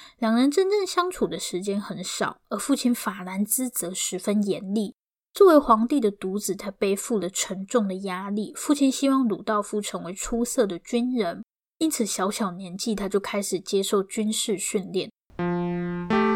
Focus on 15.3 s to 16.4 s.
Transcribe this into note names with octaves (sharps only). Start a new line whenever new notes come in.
F3
A3 G4